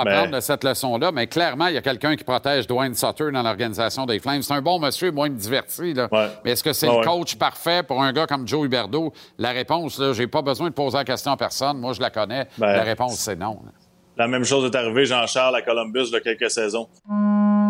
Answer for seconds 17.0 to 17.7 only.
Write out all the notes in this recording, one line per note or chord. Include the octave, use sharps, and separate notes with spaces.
G#3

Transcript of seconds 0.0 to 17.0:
apprendre de cette leçon-là. Mais clairement, il y a quelqu'un qui protège Dwayne Sutter dans l'organisation des Flames. C'est un bon monsieur, moins diverti. Là. Mais est-ce que c'est Ouais, le coach parfait pour un gars comme Joe Huberdeau? La réponse, là, j'ai pas besoin de poser la question à personne. Moi, je la connais. Ben, la réponse, c'est non. là. La même chose est arrivée, Jean-Charles, à Columbus, il y a quelques saisons.